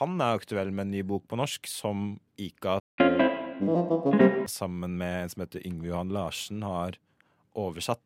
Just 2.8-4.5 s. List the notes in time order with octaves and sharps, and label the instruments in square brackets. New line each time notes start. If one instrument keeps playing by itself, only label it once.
[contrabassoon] F2 [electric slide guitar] C#4 F4
[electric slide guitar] C4 E4
[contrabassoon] G2
E3
F3
E3
C#3
[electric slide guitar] G#3
[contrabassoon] C3 [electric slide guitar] G3 A#3